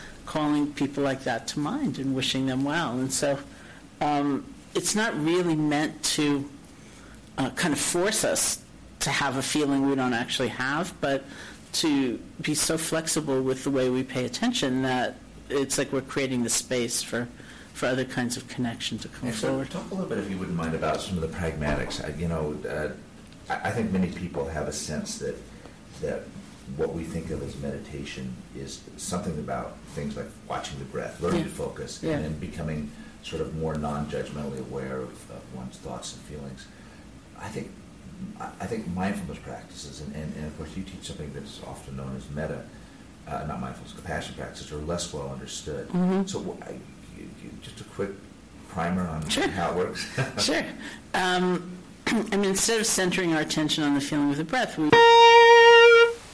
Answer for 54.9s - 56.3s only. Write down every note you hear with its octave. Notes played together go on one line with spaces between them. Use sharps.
A#4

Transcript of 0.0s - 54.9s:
calling people like that to mind and wishing them well. And so um, it's not really meant to uh, kind of force us to have a feeling we don't actually have, but to be so flexible with the way we pay attention that it's like we're creating the space for, for other kinds of connection to come And so forward. talk a little bit, if you wouldn't mind, about some of the pragmatics. I, you know, uh, I, I think many people have a sense that that what we think of as meditation is something about things like watching the breath, learning to focus, Yeah. and then becoming sort of more non-judgmentally aware of, of one's thoughts and feelings. I think I think mindfulness practices, and, and, and of course you teach something that's often known as metta, uh, not mindfulness, compassion practices, are less well understood. Mhm. So I, you, you, just a quick primer on Sure. how it works. Sure. Um, I mean, instead of centering our attention on the feeling of the breath, we